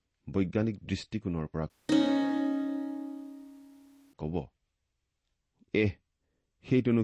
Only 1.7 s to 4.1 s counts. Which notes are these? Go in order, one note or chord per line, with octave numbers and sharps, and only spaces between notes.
C#4 D#4